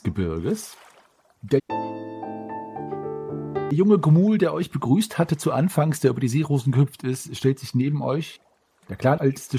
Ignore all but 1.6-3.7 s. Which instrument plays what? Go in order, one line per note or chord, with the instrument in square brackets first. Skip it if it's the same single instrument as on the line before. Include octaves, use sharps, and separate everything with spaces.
[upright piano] A2 A3 C4 D#4 A5
A2 A3 C4 D#4 G5
A5
D2 D3 A3 D4 F4 G5
G4
A4
D2 D3 A3 D4 F4 A4
G4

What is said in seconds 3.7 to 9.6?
junge Gmul, der euch begrüßt hatte zu Anfangs, der über die Seerosen gehüpft ist, stellt sich neben euch. Der Clanälteste